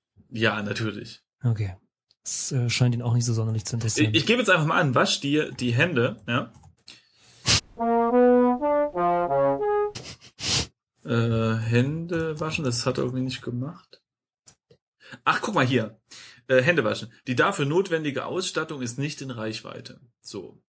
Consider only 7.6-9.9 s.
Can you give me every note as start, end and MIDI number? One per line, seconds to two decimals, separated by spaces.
7.80 8.12 58
8.12 8.52 59
8.62 8.84 62
8.95 9.24 53
9.29 9.54 49
9.60 9.85 68